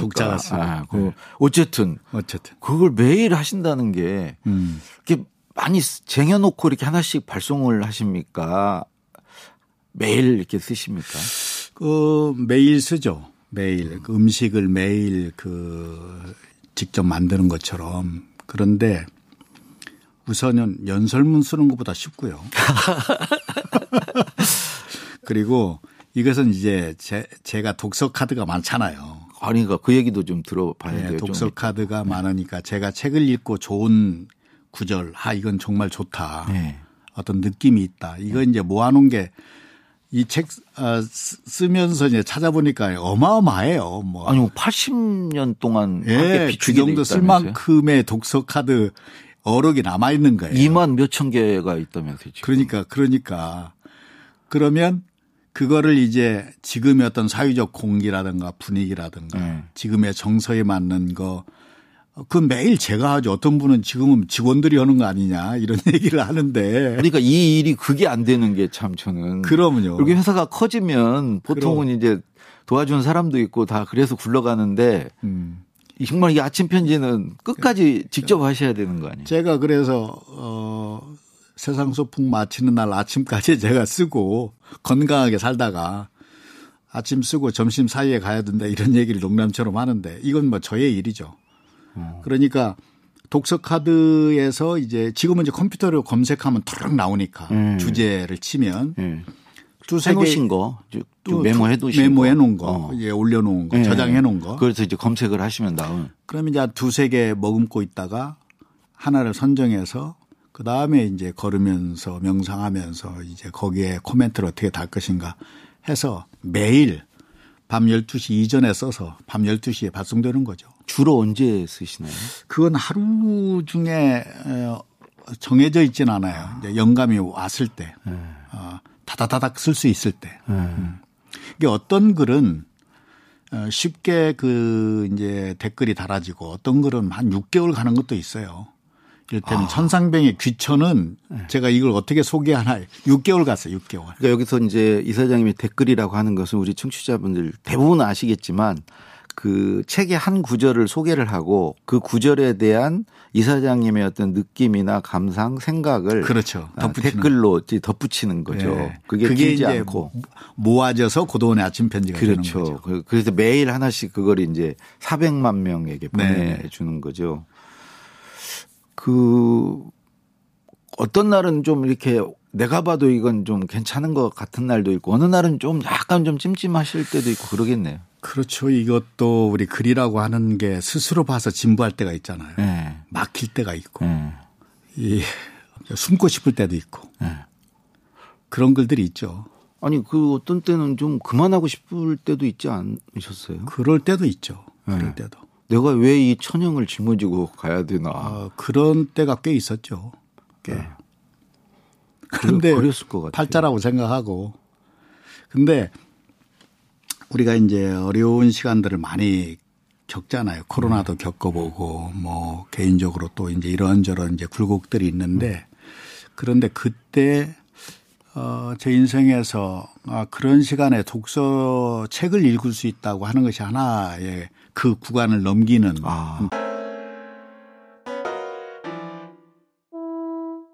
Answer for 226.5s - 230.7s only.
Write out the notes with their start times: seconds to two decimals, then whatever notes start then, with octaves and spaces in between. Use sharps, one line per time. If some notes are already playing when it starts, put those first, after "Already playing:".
226.52 A3 C4 C#4 A#4 E5 G#5
228.06 B3 C#4
228.25 F4 F#4 A#4 B4 C#5 D#5
228.84 E3 F3 D4
229.94 E4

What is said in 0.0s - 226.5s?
독자가 쓰고. 아, 그 네. 어쨌든 어쨌든 그걸 매일 하신다는 게 음. 이렇게 많이 쟁여 놓고 이렇게 하나씩 발송을 하십니까? 매일 이렇게 쓰십니까? 그 매일 쓰죠. 매일 그 음식을 매일 그 직접 만드는 것처럼 그런데 우선은 연설문 쓰는 것보다 쉽고요. 그리고 이것은 이제 제, 제가 독서 카드가 많잖아요. 아니, 그러니까 그 얘기도 좀 들어봐야 네, 돼요. 독서 카드가 네. 많으니까 제가 책을 읽고 좋은 구절, 아, 이건 정말 좋다. 네. 어떤 느낌이 있다. 이거 이제 모아놓은 게 이책 어, 쓰면서 이제 찾아보니까 어마어마해요. 뭐. 아니, 80년 동안. 예, 그 정도 쓸 만큼의 독서 카드 어록이 남아 있는 거예요. 2만 몇천 개가 있다면서요. 지금. 그러니까 그러니까 그러면 그거를 이제 지금의 어떤 사회적 공기라든가 분위기라든가 네. 지금의 정서에 맞는 거, 그 매일 제가 하죠. 어떤 분은 지금은 직원들이 하는 거 아니냐 이런 얘기를 하는데. 그러니까 이 일이 그게 안 되는 게 참 저는. 그러면요. 그렇게 회사가 커지면 보통은 그럼. 이제 도와주는 사람도 있고 다 그래서 굴러가는데 음. 정말 이 아침 편지는 끝까지 직접 하셔야 되는 거 아니에요? 제가 그래서 어 세상 소풍 마치는 날 아침까지 제가 쓰고 건강하게 살다가 아침 쓰고 점심 사이에 가야 된다 이런 얘기를 농담처럼 하는데 이건 뭐 저의 일이죠. 어. 그러니까 독서 카드에서 이제 지금은 이제 컴퓨터로 검색하면 턱 나오니까 음. 주제를 치면 음. 두세 놓으신 거, 메모해 두신 메모해 놓은 거, 어. 예, 올려 놓은 거, 네. 저장해 놓은 거. 그래서 이제 검색을 하시면 나온. 그럼 이제 두세 개 머금고 있다가 하나를 선정해서 그 다음에 이제 걸으면서 명상하면서 이제 거기에 코멘트를 어떻게 달 것인가 해서 매일 밤 12시 이전에 써서 밤 12시에 발송되는 거죠. 주로 언제 쓰시나요? 그건 하루 중에 어, 정해져 있지는 않아요. 이제 영감이 왔을 때, 어, 다다다닥 쓸 수 있을 때. 음. 이게 어떤 글은 어, 쉽게 그 이제 댓글이 달아지고 어떤 글은 한 6개월 가는 것도 있어요. 이를테면 아. 천상병의 귀천은 네. 제가 이걸 어떻게 소개하나 6개월 갔어요. 6개월. 그러니까 여기서 이제 이 사장님이 댓글이라고 하는 것은 우리 청취자분들 대부분 아시겠지만 그 책의 한 구절을 소개를 하고 그 구절에 대한 이사장님의 어떤 느낌이나 감상, 생각을 그렇죠. 아, 댓글로 덧붙이는 거죠. 네. 그게, 그게 길지 않고 모아져서 고도원의 아침 편지가 그렇죠. 되는 거죠. 그래서 매일 하나씩 그걸 이제 400만 명에게 네. 보내주는 네. 거죠. 그 어떤 날은 좀 이렇게 내가 봐도 이건 좀 괜찮은 것 같은 날도 있고 어느 날은 좀 약간 좀 찜찜하실 때도 있고 그러겠네요. 그렇죠. 이것도 우리 글이라고 하는 게 스스로 봐서 진부할 때가 있잖아요. 네. 막힐 때가 있고, 네. 이 숨고 싶을 때도 있고 네. 그런 글들이 있죠. 아니 그 어떤 때는 좀 그만하고 싶을 때도 있지 않으셨어요? 그럴 때도 있죠. 그럴 네. 때도. 내가 왜 이 천형을 짊어지고 가야 되나? 어, 그런 때가 꽤 있었죠. 꽤. 네. 그런데 그랬을 것 같아요. 팔자라고 생각하고. 근데 우리가 이제 어려운 시간들을 많이 겪잖아요. 코로나도 음. 겪어보고 뭐 개인적으로 또 이제 이런저런 이제 굴곡들이 있는데 그런데 그때 어, 제 인생에서 아, 그런 시간에 독서 책을 읽을 수 있다고 하는 것이 하나의 그 구간을 넘기는 아.